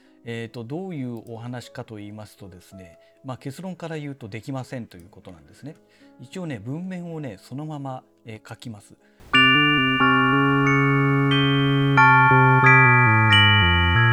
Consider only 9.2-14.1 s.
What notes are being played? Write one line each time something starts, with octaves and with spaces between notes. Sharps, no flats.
C3 D6 F#6 A6 D7 F7
D3
C3
C3 G#5 C#6 F6 A6
C#3
D#6 F#6 A6 C#7
D6 G6 B6 D#7 G7
C3 A5 C#6 F6 A6 D7
C3
C3 D#6 G#6 B6 D7
B2
A2
G#2 F6 A#6 D7 F#7
F2
A#2 E6 G#6